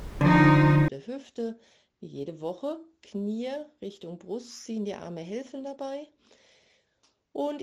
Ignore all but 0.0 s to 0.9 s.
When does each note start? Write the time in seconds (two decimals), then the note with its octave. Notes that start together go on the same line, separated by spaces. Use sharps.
0.21 D3 F3 D#4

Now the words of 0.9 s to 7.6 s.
der Hüfte. Jede Woche, Knie Richtung Brust ziehen, die Arme helfen dabei. Und